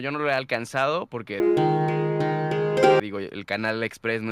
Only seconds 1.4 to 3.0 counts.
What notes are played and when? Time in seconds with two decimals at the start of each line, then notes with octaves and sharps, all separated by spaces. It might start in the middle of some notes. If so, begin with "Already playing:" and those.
Already playing: G#3 F4 G#4
1.57 D#3
1.88 G#3
2.20 D#3
2.51 G#3
2.77 C5
2.83 D#3 G4 A#4